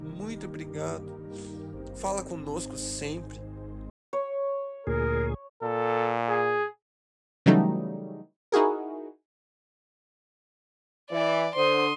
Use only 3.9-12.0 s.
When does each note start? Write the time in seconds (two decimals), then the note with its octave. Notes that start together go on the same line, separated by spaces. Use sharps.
4.13 C#5
4.87 D2 A#2 G#4 A#4
5.62 A#2 A4
6.29 G#4
7.46 C#3 E3 F#3 G3 A3 D#4
8.52 D#4 E4 F#4 G#4 A#4
11.11 E3 D5
11.56 D3 C5 C6 D#6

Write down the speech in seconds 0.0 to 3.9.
muito obrigado. Fala conosco sempre.